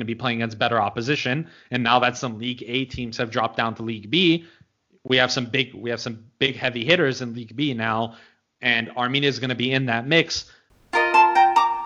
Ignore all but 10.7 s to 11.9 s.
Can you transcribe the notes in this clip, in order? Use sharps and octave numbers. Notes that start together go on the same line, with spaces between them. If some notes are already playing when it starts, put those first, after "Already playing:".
F4 A#4 D#5
A5 C6
G5 A#5
A#5 D6